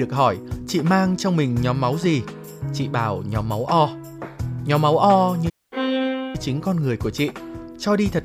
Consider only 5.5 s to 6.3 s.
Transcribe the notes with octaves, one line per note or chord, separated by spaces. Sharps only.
C4